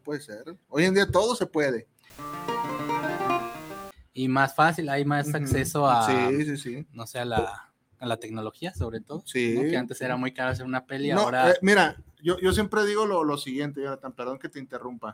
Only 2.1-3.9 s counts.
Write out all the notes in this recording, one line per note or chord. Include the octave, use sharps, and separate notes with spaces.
D3
F3
A#3 A#4
D3
C5
D3
A#4
F3
D#4
G3 F4
G4
C3
F4
A#3
D#3
G3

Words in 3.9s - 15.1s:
Y más fácil, hay más acceso a, Sí, sí, sí. no sé, a la, a la tecnología, sobre todo. Sí. ¿no? Que antes era muy caro hacer una peli, No, ahora. eh, mira, yo, yo siempre digo lo, lo siguiente, Jonathan, perdón que te interrumpa.